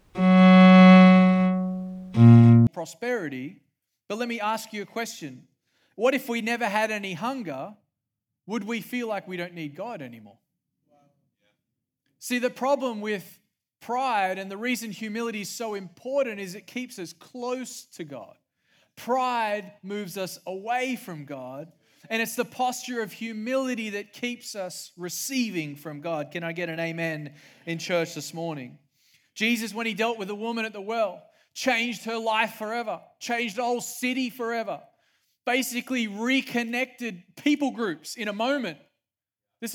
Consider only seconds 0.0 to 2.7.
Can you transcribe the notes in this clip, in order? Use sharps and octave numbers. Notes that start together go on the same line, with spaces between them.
F#3
A#2